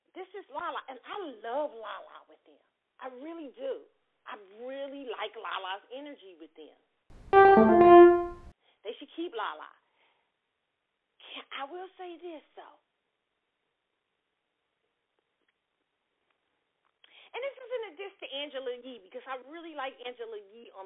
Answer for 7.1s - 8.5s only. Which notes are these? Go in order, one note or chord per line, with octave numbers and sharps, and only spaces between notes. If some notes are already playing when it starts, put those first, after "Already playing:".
G4
G4
A3
F4
F4